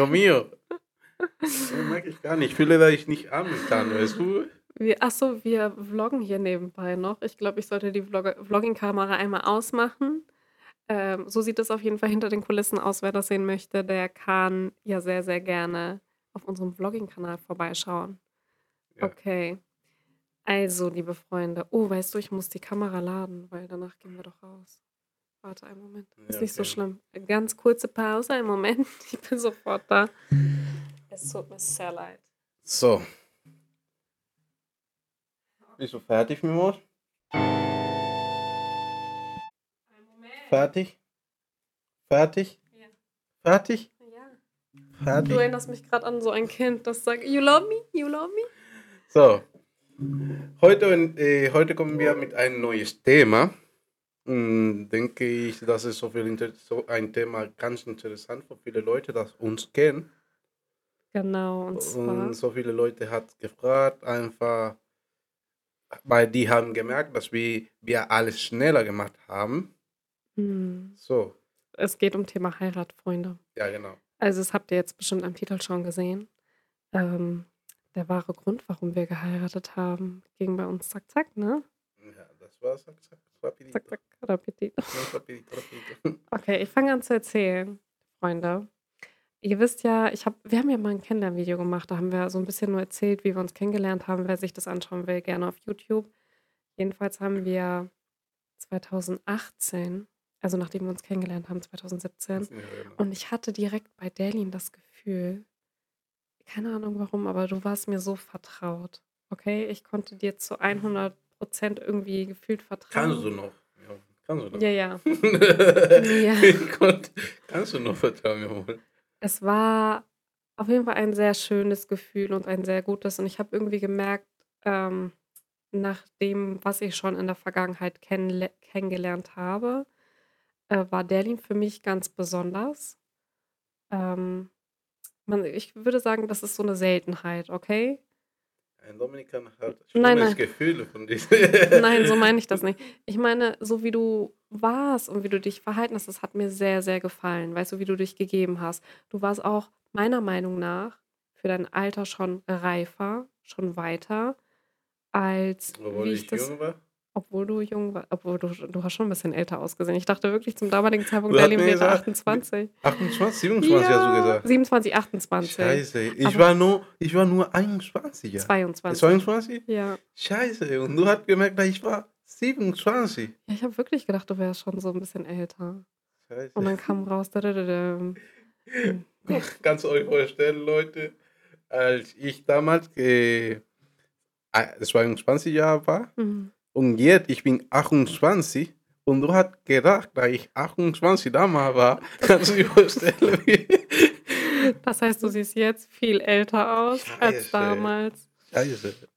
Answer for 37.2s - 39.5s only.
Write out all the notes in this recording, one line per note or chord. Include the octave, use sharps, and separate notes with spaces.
G#2 C3 D#3 B4 E5 F#5 A5